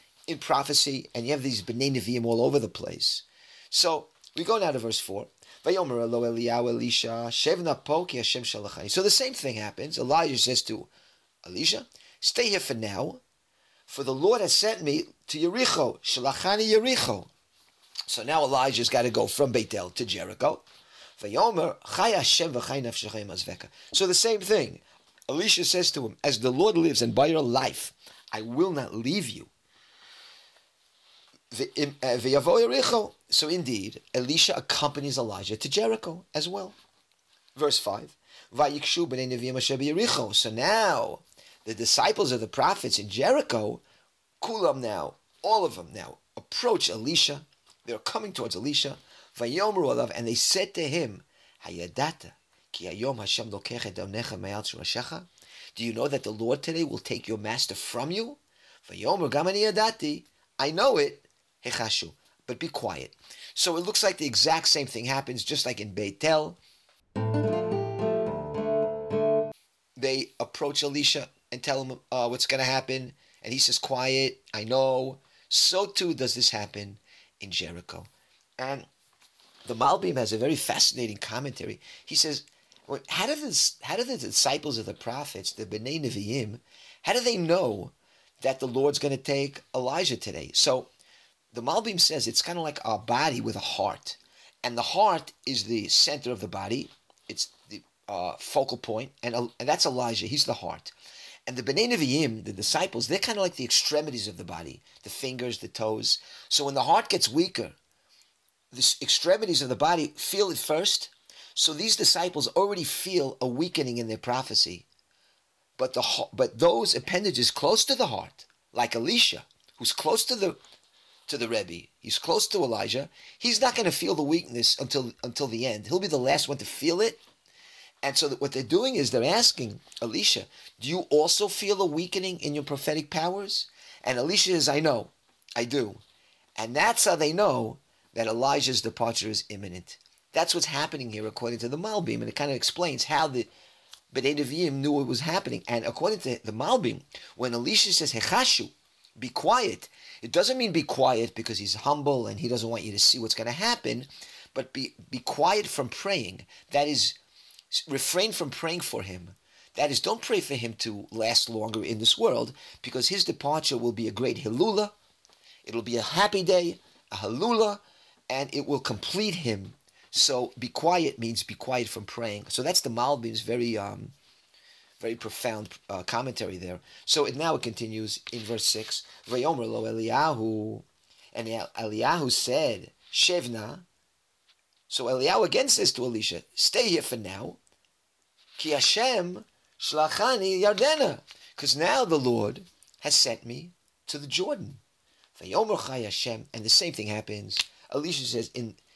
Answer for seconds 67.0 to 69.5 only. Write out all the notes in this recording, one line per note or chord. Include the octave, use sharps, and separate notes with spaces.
A2 C4
D4
F3 A3
F4
A2 G4
F3 A3
D2
D3 A3
D2
D3 A3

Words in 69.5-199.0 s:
They approach Elisha and tell him uh, what's going to happen, and he says, "Quiet, I know." So too does this happen in Jericho, and the Malbim has a very fascinating commentary. He says, how do the, how do the disciples of the prophets, the B'nai Nevi'im, how do they know that the Lord's going to take Elijah today? So the Malbim says it's kind of like a body with a heart. And the heart is the center of the body. It's the uh, focal point, and, uh, and that's Elijah. He's the heart. And the B'nai Nevi'im, the disciples, they're kind of like the extremities of the body, the fingers, the toes. So when the heart gets weaker, the extremities of the body feel it first. So these disciples already feel a weakening in their prophecy. But the but those appendages close to the heart, like Elisha, who's close to the to the Rebbe, he's close to Elijah. He's not going to feel the weakness until until the end. He'll be the last one to feel it. And so what they're doing is they're asking Elisha, "Do you also feel a weakening in your prophetic powers?" And Elisha says, "I know, I do." And that's how they know that Elijah's departure is imminent. That's what's happening here according to the Malbim, and it kind of explains how the B'nai Nevi'im knew what was happening. And according to the Malbim, when Elisha says, Hechashu, be quiet, it doesn't mean be quiet because he's humble and he doesn't want you to see what's going to happen, but be, be quiet from praying. That is, refrain from praying for him. That is, don't pray for him to last longer in this world because his departure will be a great hilula. It'll be a happy day, a halula, and it will complete him. So be quiet means be quiet from praying. So that's the Malbim's very um, very profound uh, commentary there. So it, now it continues in verse 6. Vayomer lo Eliyahu. And Eliyahu said, Shevna. So Eliyahu again says to Elisha, stay here for now. Ki Hashem shlachani yardena. Because now the Lord has sent me to the Jordan. Chai Hashem. And the same thing happens. Elisha says, "In